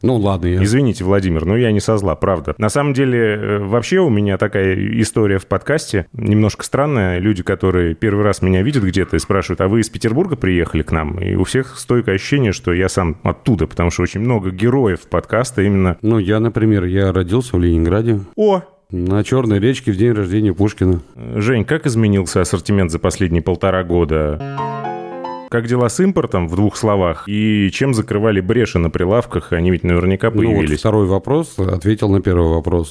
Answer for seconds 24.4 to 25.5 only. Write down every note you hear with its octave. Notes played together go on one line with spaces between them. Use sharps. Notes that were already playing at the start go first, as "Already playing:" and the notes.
Already playing: C#3
A3 A#5 C6
F3 F#5 G#5
C4
A5 B5